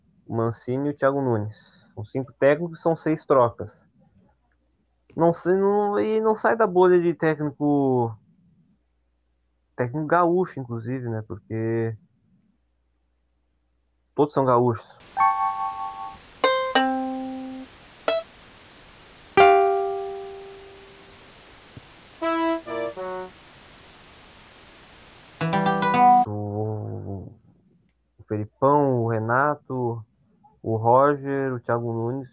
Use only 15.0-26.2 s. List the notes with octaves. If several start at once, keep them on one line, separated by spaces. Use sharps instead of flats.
G5 A5 C#6
C5
C4
E5
G4 F5
E4
A#2 E4 A#4 D5
F#3
E3
G3
G4
B4
B3